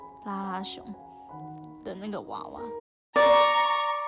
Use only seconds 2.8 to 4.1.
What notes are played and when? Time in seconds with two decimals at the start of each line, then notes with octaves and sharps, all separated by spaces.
3.16 D5 A#5 C#6